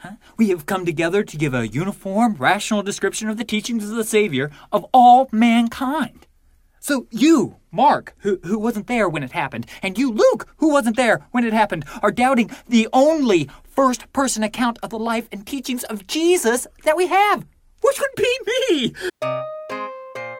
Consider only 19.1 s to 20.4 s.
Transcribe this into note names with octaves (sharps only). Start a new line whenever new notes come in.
C3 D#5
G#3 C4 C5
A#2 C5